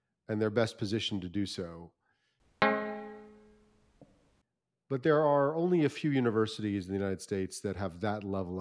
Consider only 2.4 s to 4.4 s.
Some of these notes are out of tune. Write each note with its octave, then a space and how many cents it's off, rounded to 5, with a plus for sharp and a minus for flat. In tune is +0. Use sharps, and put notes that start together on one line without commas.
G#3 +35 C#4 -45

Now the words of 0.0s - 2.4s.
and they're best positioned to do so.